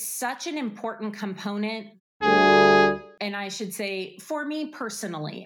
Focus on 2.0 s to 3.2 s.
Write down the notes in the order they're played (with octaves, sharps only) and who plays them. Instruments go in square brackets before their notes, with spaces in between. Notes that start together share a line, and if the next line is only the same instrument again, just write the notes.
[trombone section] D2 G3 [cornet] G#4